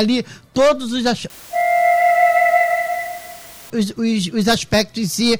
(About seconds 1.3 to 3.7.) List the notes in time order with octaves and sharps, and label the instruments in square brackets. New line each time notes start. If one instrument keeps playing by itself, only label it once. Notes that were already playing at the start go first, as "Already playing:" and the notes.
[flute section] E5 F5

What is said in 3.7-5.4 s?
os, os aspectos